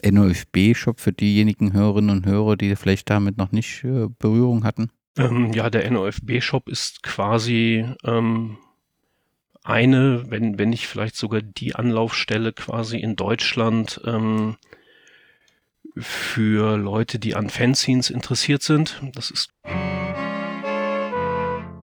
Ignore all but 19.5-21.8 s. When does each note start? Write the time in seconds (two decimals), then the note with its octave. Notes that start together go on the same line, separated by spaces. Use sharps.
19.65 F2 C#3 F#3 D5
20.15 F3 G#3 C#4 F4
20.63 G#3 D4 F4 A4 C#5
21.12 F2 C#3 F3 A3 B4